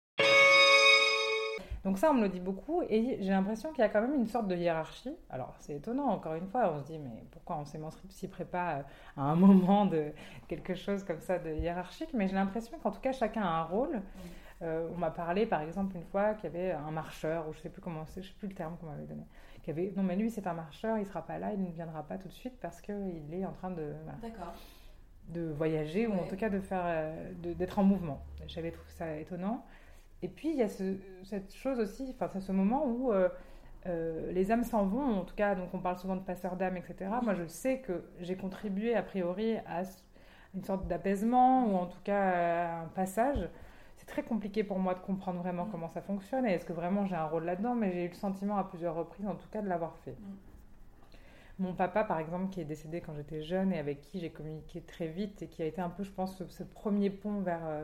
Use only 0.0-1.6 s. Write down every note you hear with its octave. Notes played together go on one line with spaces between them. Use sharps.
A4 C#5 C#6 D#6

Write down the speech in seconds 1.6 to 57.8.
Donc ça, on me le dit beaucoup, et j'ai l'impression qu'il y a quand même une sorte de hiérarchie. Alors c'est étonnant, encore une fois, on se dit mais pourquoi on s'émanciperait pas à un moment de quelque chose comme ça de hiérarchique? Mais j'ai l'impression qu'en tout cas chacun a un rôle. Euh, on m'a parlé par exemple une fois qu'il y avait un marcheur, ou je sais plus comment c'est, je sais plus le terme qu'on m'avait donné non mais lui c'est un marcheur, il sera pas là, il ne viendra pas tout de suite parce qu'il est en train de, de voyager ou en tout cas de faire, euh, d'être en mouvement. J'avais trouvé ça étonnant. Et puis il y a cette chose aussi, enfin ce moment où euh, euh, les âmes s'en vont, en tout cas, donc on parle souvent de passeurs d'âmes, etc. Moi je sais que j'ai contribué a priori à une sorte d'apaisement ou en tout cas à un passage très compliqué pour moi de comprendre vraiment mm. comment ça fonctionne et est-ce que vraiment j'ai un rôle là-dedans, mais j'ai eu le sentiment à plusieurs reprises, en tout cas, de l'avoir fait. Mm. Mon papa, par exemple, qui est décédé quand j'étais jeune et avec qui j'ai communiqué très vite et qui a été un peu, je pense, ce, premier pont vers, euh,